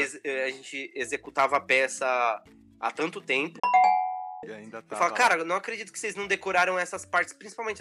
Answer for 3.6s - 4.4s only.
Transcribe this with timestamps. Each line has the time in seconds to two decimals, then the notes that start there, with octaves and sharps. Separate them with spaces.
3.63 B5
3.74 F#5
3.84 G#5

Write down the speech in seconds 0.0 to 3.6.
Uhum. A gente executava a peça há tanto tempo.